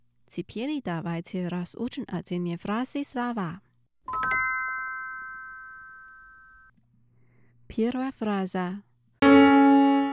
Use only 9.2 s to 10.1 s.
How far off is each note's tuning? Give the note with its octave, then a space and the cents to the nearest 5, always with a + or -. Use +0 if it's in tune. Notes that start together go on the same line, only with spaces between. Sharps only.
C#4 +0 A4 +0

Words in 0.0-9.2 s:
Теперь давайте разучим отдельные фразы и слова. Первая фраза.